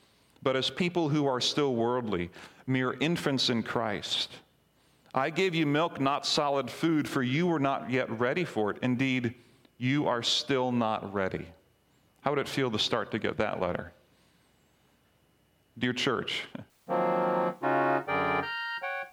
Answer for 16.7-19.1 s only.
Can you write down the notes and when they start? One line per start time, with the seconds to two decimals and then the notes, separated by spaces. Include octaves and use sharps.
16.89 D#3 F3 F#3 A#3 C4
17.63 C#3 C#4 D#4 F4 F#4
18.08 F#2 D3 G#4 A#4 D5 G5
18.43 A#5 F6 G6
18.82 C#5 F#5 G5